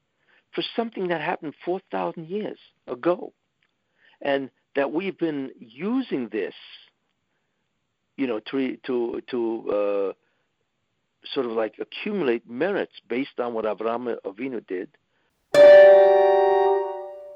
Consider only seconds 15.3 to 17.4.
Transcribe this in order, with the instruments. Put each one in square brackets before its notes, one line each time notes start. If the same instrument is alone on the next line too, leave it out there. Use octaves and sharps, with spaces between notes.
[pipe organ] F#4 G4 A#5 [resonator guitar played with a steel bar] D5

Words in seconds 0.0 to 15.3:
for something that happened 4,000 years ago. And that we've been using this, you know, to, to, to uh, sort of like accumulate merits based on what Avraham Avinu did